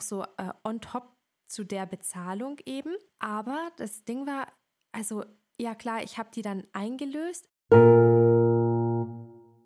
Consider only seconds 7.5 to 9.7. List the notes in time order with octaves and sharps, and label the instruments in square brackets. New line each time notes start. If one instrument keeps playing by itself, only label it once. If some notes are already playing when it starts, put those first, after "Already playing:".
[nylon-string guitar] A#2 A#4